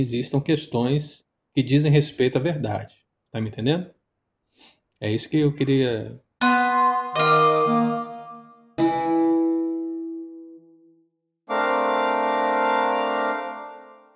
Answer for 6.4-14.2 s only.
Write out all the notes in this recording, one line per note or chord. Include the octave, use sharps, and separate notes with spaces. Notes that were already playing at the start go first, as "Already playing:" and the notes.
B3 C6
D#3 F4 D#5 D6
A#3
E3 E4
A3 C4 D4 A#4 F5 D6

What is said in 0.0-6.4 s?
existam questões que dizem respeito à verdade. Tá me entendendo? É isso que eu queria